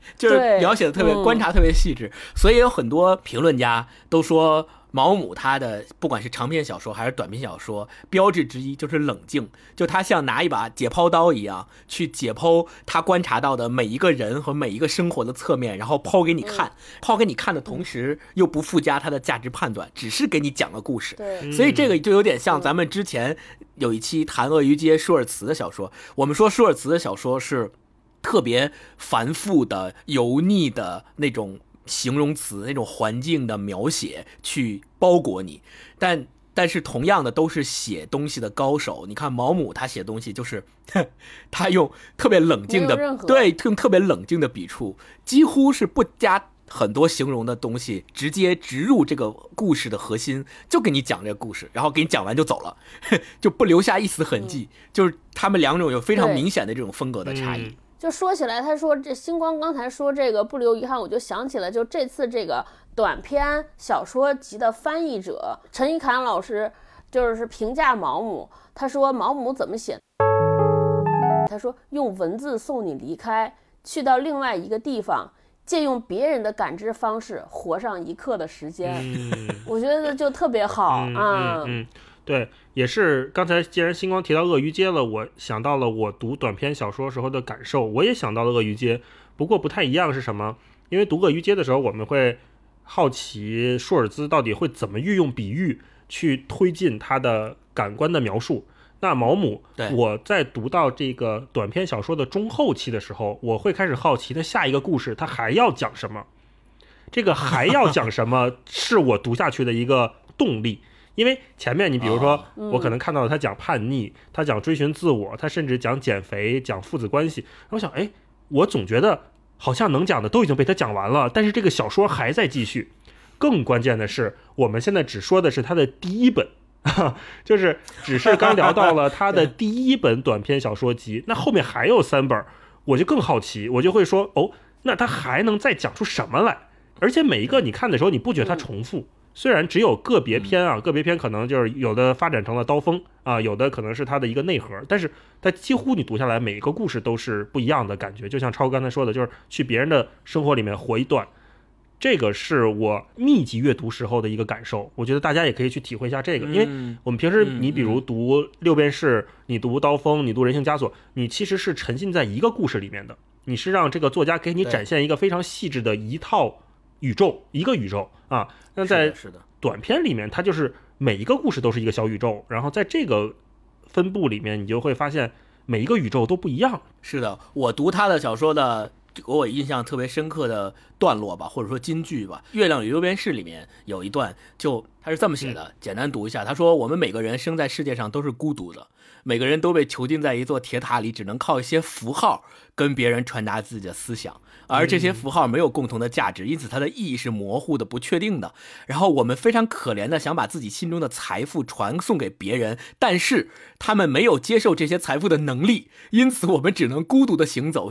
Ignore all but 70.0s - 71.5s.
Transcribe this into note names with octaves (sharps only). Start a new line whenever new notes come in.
G#2 A4 C#5
D#3
D#3 G#4
D#3
F#3
A5
G#5
C4 F#5
E5